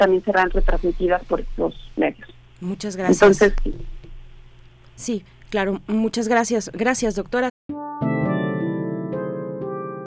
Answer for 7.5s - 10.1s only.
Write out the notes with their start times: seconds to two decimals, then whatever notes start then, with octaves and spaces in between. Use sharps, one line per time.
7.69 D4
8.01 C3 D#3 A3 C4 E5
8.21 D3 F#3 D5
8.60 E4
9.12 G#4 C5
9.61 G4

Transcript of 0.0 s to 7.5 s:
también serán retransmitidas por estos medios. Muchas gracias. Entonces, sí, claro, muchas gracias. Gracias, doctora.